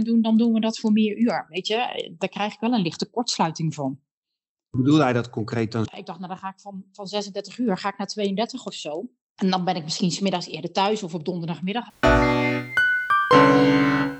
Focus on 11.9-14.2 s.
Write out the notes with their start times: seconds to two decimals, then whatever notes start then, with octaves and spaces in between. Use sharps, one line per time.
12.03 A1 B2 D4 E5 F#6
12.22 C7
12.77 F#6
13.10 D6 G6
13.31 C2 D3 C#4 B4 C6